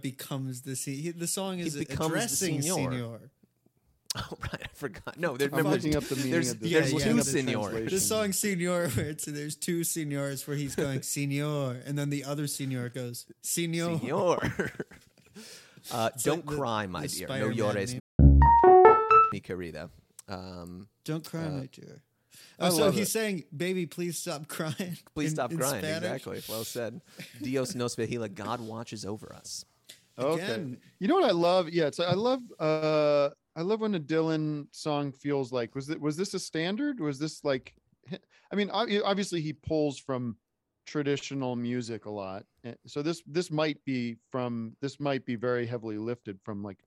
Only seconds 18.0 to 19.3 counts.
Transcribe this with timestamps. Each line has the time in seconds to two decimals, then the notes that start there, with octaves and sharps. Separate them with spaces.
18.19 C#2
18.42 A#5
18.64 F#4
18.85 A4
19.11 E6